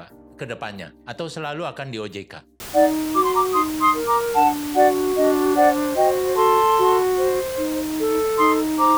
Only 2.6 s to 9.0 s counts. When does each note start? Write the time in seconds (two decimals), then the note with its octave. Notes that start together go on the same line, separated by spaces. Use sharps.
2.74 D#4 D5 F#5
3.14 F#4 D6
3.24 C6
3.35 A#5 D6
3.54 D#4 C6 D#6
3.81 C6 D#6
3.95 A#4
4.08 A#5 D6
4.35 D4 F#5 A5
4.75 F#4 D5 F#5
5.16 D4 D#5
5.56 C5 D5 F#5
5.96 F#4 D#5 G5
6.36 A4 A5 C6
6.78 F#4
7.18 C5
7.58 D#4
7.98 A4
8.39 D#4 C6 D#6
8.79 C5 A#5 D6